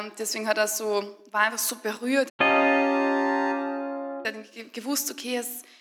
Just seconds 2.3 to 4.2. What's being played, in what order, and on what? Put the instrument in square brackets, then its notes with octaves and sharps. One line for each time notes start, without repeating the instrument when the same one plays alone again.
[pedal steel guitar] C#4 F4 D#5 [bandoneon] G4 A5 A#5